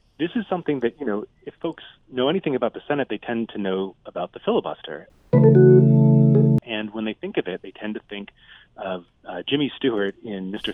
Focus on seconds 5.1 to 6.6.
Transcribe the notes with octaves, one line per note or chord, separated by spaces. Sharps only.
C#3 E3 A3 B4
A4
F#4
G#4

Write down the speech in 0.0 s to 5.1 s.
this is something that, you know, if folks know anything about the Senate, they tend to know about the filibuster.